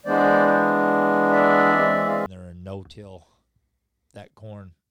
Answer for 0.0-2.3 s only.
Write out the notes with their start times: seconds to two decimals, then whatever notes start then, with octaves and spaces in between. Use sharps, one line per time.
0.06 E3 G#3 B3 D4 C5 D5
1.32 D5 E5
1.74 E3 G#3 C4
2.07 F5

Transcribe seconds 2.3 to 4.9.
there and no till that corn,